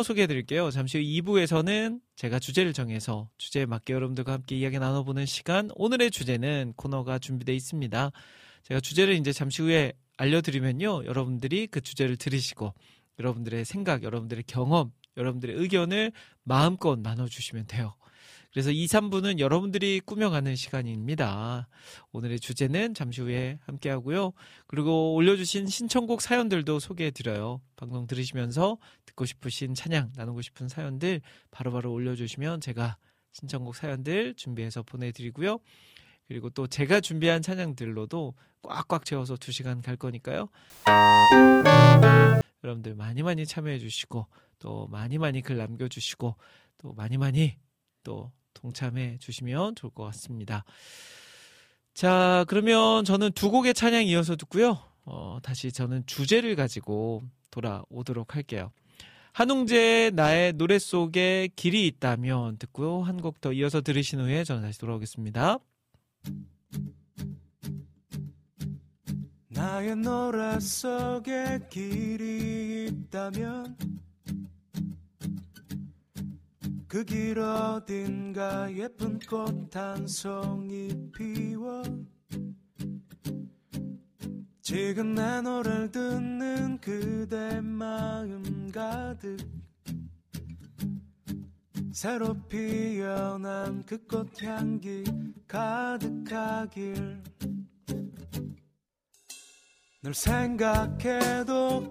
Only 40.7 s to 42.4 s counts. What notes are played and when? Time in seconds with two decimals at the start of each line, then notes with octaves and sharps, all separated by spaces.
40.87 G#2 A#5
41.31 C4 G4
41.65 B2 D#3 D4 C#5
42.02 A3 C#4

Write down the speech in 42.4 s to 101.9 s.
여러분들 많이 많이 참여해 주시고 또 많이 많이 글 남겨주시고 또 많이 많이 또 동참해 주시면 좋을 것 같습니다. 자, 그러면 저는 두 곡의 찬양 이어서 듣고요. 어, 다시 저는 주제를 가지고 돌아오도록 할게요. 한웅재의 나의 노래 속에 길이 있다면 듣고요. 한곡 더 이어서 들으신 후에 저는 다시 돌아오겠습니다. 나의 노래 속에 길이 있다면 그길 어딘가 예쁜 꽃한 송이 피워. 지금 내 노래를 듣는 그대 마음 가득. 새로 피어난 그꽃 향기 가득하길. 널 생각해도